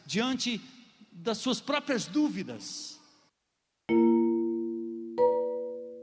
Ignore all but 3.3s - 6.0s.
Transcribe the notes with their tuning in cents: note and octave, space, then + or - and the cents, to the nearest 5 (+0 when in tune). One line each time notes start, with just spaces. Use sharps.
A#3 +0 E4 +45 A#4 -5
B4 +0 D5 -15 A#5 +20